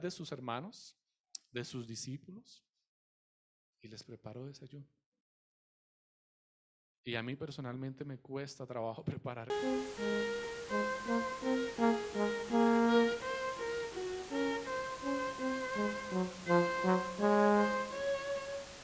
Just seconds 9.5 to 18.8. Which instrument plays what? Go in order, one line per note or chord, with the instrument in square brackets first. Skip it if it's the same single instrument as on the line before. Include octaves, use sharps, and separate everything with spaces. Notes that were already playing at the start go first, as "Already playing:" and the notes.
Already playing: [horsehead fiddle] G#4
[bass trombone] C4
[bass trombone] G#3 [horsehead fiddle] A#4
[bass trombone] G#3 [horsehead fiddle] C5
[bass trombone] A#3 [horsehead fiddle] C5
[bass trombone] C4 [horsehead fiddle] A#4
[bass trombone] A#3 [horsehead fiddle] G#4
[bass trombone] G#3 [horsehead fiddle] A#4
[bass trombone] A#3 [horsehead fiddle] G#4
[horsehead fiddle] A#4
C5
A#4
F#4
[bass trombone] C#4 [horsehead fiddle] A#4
[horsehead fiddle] C5
[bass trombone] C#4 [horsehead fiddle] C5
[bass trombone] C4 [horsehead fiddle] C5
[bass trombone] G#3
F#3
[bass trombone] F3 [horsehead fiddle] C5
[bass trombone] F#3
[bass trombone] G#3 [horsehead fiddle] C#5
[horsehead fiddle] C5
C#5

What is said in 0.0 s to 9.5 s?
de sus hermanos, de sus discípulos, y les preparó desayuno. Y a mí personalmente me cuesta trabajo preparar